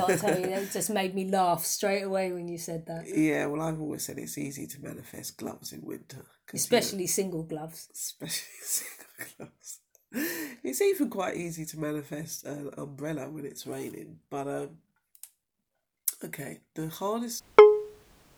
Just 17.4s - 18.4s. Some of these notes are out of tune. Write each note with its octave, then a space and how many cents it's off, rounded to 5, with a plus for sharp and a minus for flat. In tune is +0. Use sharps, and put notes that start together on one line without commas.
G#4 +25 C6 +0